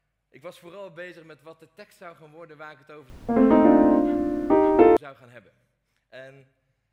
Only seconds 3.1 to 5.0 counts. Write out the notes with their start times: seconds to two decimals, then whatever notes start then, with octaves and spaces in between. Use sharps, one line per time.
3.29 A#3
3.36 A3 C4
3.50 C4 D#4
3.64 D4 F4
4.50 D#4 G4
4.79 F4 A4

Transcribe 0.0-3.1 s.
ik was vooral bezig met wat de tekst zou gaan worden waar ik het over